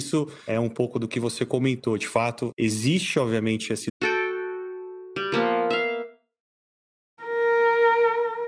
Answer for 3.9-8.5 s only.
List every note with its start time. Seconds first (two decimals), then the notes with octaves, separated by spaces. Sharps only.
4.01 F#4 A4 G5
5.16 G3
5.32 F3 A#3 B3
5.70 E5 F5
7.23 A#4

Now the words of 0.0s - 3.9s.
isso é um pouco do que você comentou. De fato, existe, obviamente, esse